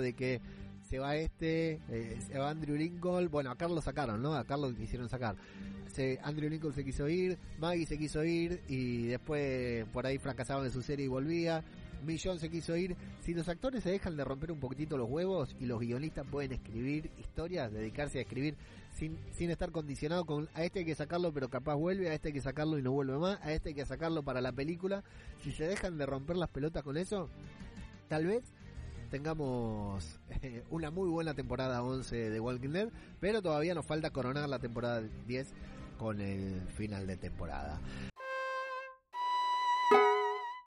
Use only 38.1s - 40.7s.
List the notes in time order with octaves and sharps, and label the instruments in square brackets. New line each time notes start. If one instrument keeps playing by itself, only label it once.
[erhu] C5
B5
[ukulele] G#4 F#5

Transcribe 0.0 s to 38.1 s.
de que se va este, eh, se va Andrew Lincoln, bueno, a Carlos sacaron, ¿no? A Carlos quisieron sacar. Se, Andrew Lincoln se quiso ir, Maggie se quiso ir y después por ahí fracasaban en su serie y volvía. Millón se quiso ir. Si los actores se dejan de romper un poquitito los huevos y los guionistas pueden escribir historias, dedicarse a escribir sin, sin estar condicionado con a este hay que sacarlo pero capaz vuelve, a este hay que sacarlo y no vuelve más, a este hay que sacarlo para la película. Si se dejan de romper las pelotas con eso, tal vez tengamos eh, una muy buena temporada 11 de Walking Dead, pero todavía nos falta coronar la temporada 10 con el final de temporada.